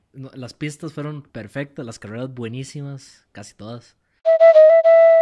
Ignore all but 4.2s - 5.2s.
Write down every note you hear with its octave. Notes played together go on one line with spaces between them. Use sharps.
E5
E5
D#5
E5
E5